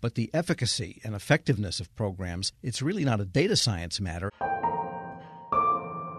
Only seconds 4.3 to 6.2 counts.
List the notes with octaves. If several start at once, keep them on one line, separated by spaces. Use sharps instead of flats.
G5
A#5
D6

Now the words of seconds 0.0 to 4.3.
But the efficacy and effectiveness of programs, it's really not a data science matter.